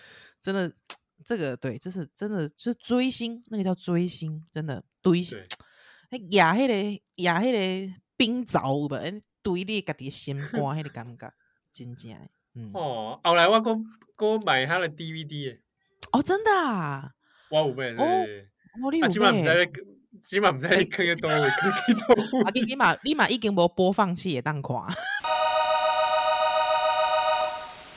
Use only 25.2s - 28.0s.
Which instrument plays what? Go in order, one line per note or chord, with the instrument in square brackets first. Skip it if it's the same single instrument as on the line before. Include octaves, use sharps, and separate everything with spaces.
[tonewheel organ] D#5 F#5 A#5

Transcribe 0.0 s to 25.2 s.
真的。这个对，这是真的，是追星，那个叫追星，真的堆，哎呀那个呀那个冰凿吧，哎堆你家己心肝那个感觉，真正嗯。哦，后来我哥 哥买他的 DVD 哦，真的啊，我有买哦，我你有买，起码唔知，起码唔知你看得多，看得多，啊，你你嘛你嘛已经无播放器也当看。